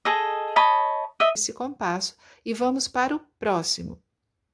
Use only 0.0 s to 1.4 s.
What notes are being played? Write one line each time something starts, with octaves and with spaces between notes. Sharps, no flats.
G#4 A4 D#5
C#5 D#5 A5 B5
D#5 E5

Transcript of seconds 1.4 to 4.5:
esse compasso e vamos para o próximo.